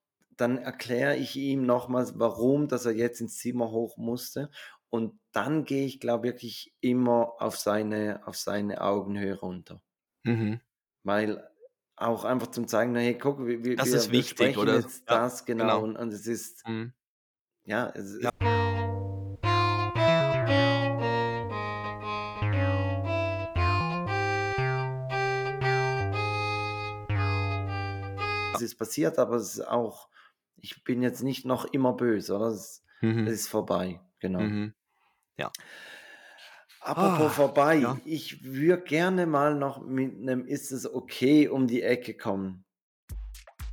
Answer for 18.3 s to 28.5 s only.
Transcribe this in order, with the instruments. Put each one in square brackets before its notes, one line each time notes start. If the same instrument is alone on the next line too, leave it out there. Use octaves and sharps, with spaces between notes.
[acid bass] G2 [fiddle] A#3
[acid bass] G#2
G2
[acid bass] G#2 [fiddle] F4
[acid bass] A#2 [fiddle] E4
[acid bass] E3
C#3
C3
A#2
[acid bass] G#2 [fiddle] C#4
[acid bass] A#2
[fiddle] A#3
[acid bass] G2
[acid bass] G#2 [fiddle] G#3
[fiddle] G#3
[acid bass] G#2
[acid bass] G2 [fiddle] C#4
[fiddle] E4
[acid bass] F2 [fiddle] F4
[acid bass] G2
E3
F3
[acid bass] G#2 [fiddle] G4
[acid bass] C3
[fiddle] G4
[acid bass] C#3
[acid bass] C3 [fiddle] G4
[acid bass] G2
[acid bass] G#2 [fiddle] G#4
[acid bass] G#2
[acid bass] G2 [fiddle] G#4
[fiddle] G4
G#4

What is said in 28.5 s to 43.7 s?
es ist passiert, aber es ist auch, ich bin jetzt nicht noch immer böse, oder? Es, Mhm. es ist vorbei, genau. Mhm. Apropos Ah, vorbei, ja. ich würde gerne mal noch mit einem Ist es okay um die Ecke kommen.